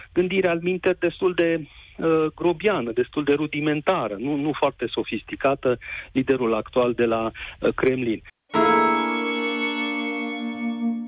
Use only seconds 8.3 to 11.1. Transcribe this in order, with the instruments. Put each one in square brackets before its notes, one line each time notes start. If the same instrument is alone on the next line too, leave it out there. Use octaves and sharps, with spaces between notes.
[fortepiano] A3 E4 E6 [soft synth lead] A#3 [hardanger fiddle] D4 C#6 [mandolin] G#4 A#4